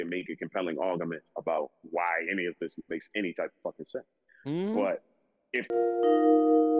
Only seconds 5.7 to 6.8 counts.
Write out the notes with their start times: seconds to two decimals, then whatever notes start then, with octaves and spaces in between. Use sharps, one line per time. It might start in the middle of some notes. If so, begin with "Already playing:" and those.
Already playing: F4 A#4 F5
6.03 D#4 A#4 F5